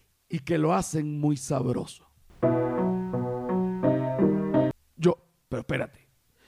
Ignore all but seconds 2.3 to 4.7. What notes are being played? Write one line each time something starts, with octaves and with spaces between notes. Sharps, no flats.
B2 E4
F#3
B2
F#3
C3 D#4
D#3 G3
C3 D#4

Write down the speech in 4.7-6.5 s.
Yo, pero espérate,